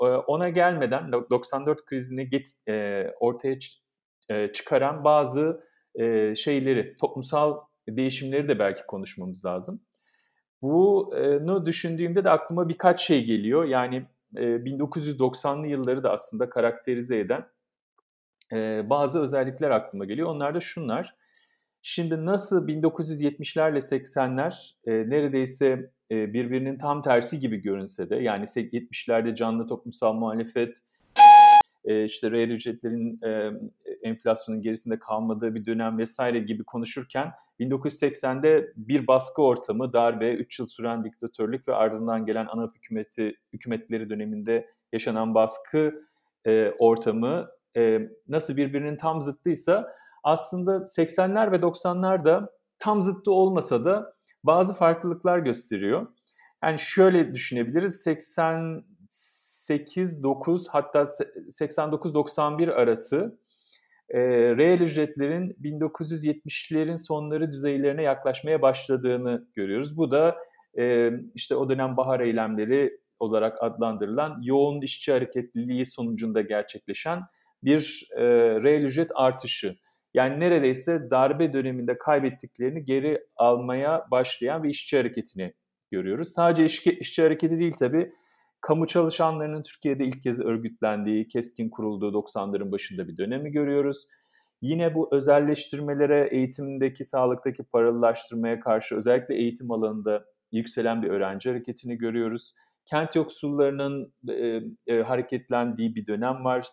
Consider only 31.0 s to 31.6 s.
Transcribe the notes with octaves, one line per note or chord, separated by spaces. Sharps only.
G#5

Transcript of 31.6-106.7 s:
işte reel ücretlerin enflasyonun gerisinde kalmadığı bir dönem vesaire gibi konuşurken 1980'de bir baskı ortamı, darbe, 3 yıl süren diktatörlük ve ardından gelen ana hükümeti hükümetleri döneminde yaşanan baskı ortamı nasıl birbirinin tam zıttıysa aslında 80'ler ve 90'lar da tam zıttı olmasa da bazı farklılıklar gösteriyor. Yani şöyle düşünebiliriz 88 9 hatta 89 91 arası e, reel ücretlerin 1970'lerin sonları düzeylerine yaklaşmaya başladığını görüyoruz. Bu da e, işte o dönem bahar eylemleri olarak adlandırılan yoğun işçi hareketliliği sonucunda gerçekleşen bir e, reel ücret artışı. Yani neredeyse darbe döneminde kaybettiklerini geri almaya başlayan bir işçi hareketini görüyoruz. Sadece işçi, işçi hareketi değil tabii. Kamu çalışanlarının Türkiye'de ilk kez örgütlendiği, keskin kurulduğu 90'ların başında bir dönemi görüyoruz. Yine bu özelleştirmelere, eğitimdeki, sağlıktaki paralılaştırmaya karşı özellikle eğitim alanında yükselen bir öğrenci hareketini görüyoruz. Kent yoksullarının e, e, hareketlendiği bir dönem var.